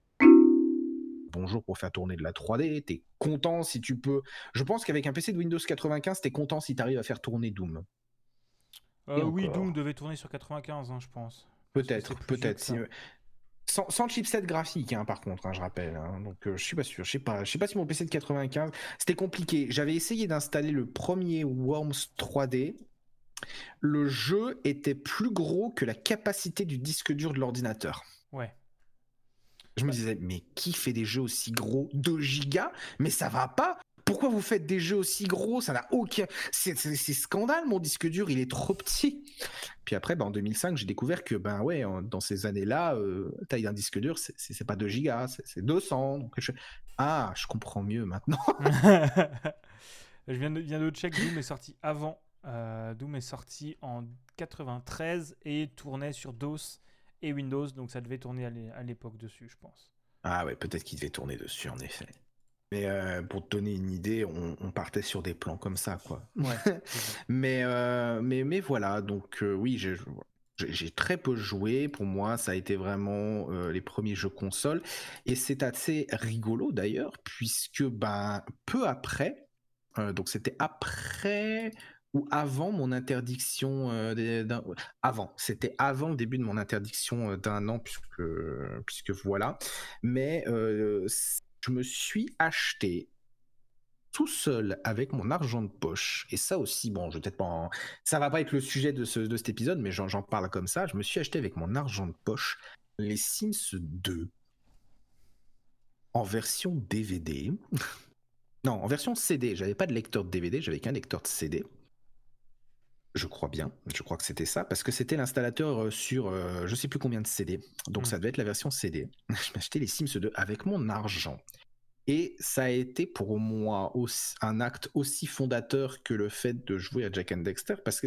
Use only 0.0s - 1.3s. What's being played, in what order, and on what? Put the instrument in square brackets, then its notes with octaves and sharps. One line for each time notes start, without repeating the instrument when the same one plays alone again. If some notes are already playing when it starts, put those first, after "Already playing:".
[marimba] C4 D4 E4 F#4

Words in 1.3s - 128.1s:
bonjour pour faire tourner de la 3D. T'es content si tu peux. Je pense qu'avec un PC de Windows 95, t'es content si t'arrives à faire tourner Doom. Euh, oui, Doom devait tourner sur 95, hein, je pense. Peut-être, peut-être. Sans, chipset graphique, hein, par contre, hein, je rappelle. Hein. donc, je suis pas sûr. Je sais pas. Je sais pas si mon PC de 95. C'était compliqué. J'avais essayé d'installer le premier Worms 3D. Le jeu était plus gros que la capacité du disque dur de l'ordinateur. Ouais. Je me disais, mais qui fait des jeux aussi gros? 2 gigas? Mais ça va pas pourquoi vous faites des jeux aussi gros? Ça n'a aucun. C'est scandale, mon disque dur, il est trop petit. Puis après, ben, en 2005, j'ai découvert que, ben ouais, dans ces années-là, euh, taille d'un disque dur, c'est pas 2 gigas, c'est 200. Donc Ah, je comprends mieux maintenant. je viens de, viens de check, Doom est sorti avant. Euh, Doom est sorti en 93 et tournait sur DOS et Windows, donc ça devait tourner à l'époque dessus, je pense. Ah ouais, peut-être qu'il devait tourner dessus, en effet. Mais euh, pour te donner une idée, on, partait sur des plans comme ça, quoi. mais, euh, mais, mais voilà, donc euh, oui, j'ai très peu joué. Pour moi, ça a été vraiment les premiers jeux console. Et c'est assez rigolo d'ailleurs, puisque ben, peu après, donc c'était après ou avant mon interdiction avant c'était avant le début de mon interdiction d'un an puisque puisque voilà mais je me suis acheté tout seul avec mon argent de poche, et ça aussi, bon, je vais peut-être pas Ça va pas être le sujet de, de cet épisode, mais j'en parle comme ça. Je me suis acheté avec mon argent de poche les Sims 2 en version DVD. non, en version CD. J'avais pas de lecteur de DVD, j'avais qu'un lecteur de CD. Je crois bien, je crois que c'était ça, parce que c'était l'installateur euh, sur euh, je sais plus combien de CD. Donc hmm. ça devait être la version CD. je acheté les Sims 2 avec mon argent. Et ça a été pour moi un acte aussi fondateur que le fait de jouer à Jack and Dexter, parce que